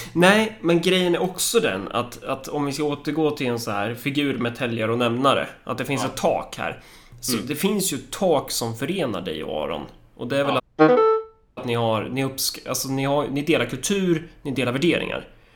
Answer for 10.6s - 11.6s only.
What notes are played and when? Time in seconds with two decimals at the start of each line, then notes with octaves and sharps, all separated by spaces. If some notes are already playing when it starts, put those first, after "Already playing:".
10.80 D#3
10.88 B3
10.97 A4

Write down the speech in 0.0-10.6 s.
Nej, men grejen är också den att, att om vi ska återgå till en så här figur med täljare och nämnare. Att det finns Ja. ett tak här. Så det finns ju ett tak som förenar dig och Aron. Och det är väl Ja.